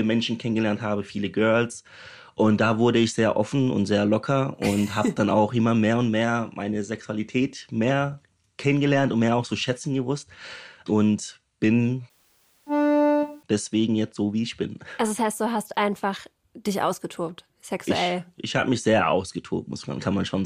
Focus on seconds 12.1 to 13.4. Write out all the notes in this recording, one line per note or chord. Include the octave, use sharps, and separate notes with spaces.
D4